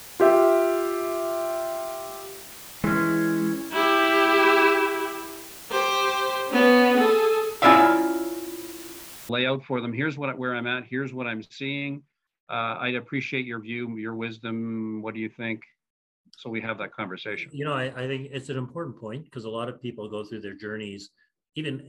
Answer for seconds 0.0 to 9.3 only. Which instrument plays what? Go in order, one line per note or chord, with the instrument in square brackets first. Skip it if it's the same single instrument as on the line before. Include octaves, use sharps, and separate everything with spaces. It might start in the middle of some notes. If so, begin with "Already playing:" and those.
[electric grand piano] F4 G4 E5
[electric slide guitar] E3 C#4 [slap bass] G#3
[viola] E4 G4
G4 C5
B3 C#4
G#4 A4
[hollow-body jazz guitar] C#4 E4 F4 D5 E5 F5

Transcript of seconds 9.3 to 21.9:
lay out for them. Here's what where I'm at. Here's what I'm seeing. Uh, I'd appreciate your view, your wisdom. What do you think? so we have that conversation you know i, I think it's an important point because a lot of people go through their journeys even